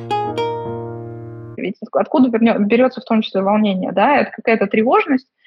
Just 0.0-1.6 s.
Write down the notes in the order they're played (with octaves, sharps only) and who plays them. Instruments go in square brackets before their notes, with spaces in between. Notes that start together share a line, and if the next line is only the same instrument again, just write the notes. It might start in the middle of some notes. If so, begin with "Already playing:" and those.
Already playing: [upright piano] A#2
[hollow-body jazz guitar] G#4
[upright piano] A#3 D#4
[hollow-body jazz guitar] A#4
[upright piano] A#2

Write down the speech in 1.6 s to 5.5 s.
Ведь откуда берется в том числе волнение, да, это какая-то тревожность